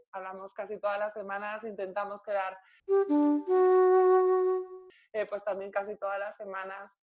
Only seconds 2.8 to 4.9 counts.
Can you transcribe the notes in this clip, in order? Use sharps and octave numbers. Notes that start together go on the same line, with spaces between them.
G4
D4
F#4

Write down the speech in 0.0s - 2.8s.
Hablamos casi todas las semanas, intentamos quedar